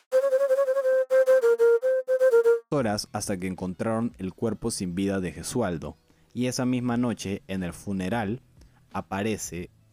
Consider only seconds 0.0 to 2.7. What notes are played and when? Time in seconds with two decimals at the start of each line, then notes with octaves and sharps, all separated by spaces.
0.13 C5
0.22 C#5
0.31 C5
0.39 C#5
0.49 C5
0.56 C#5
0.66 C5
0.75 C#5
0.83 C5
1.11 C5
1.27 C5
1.42 A#4
1.59 A#4
1.83 C5
2.08 C5
2.20 C5
2.32 A#4
2.44 A#4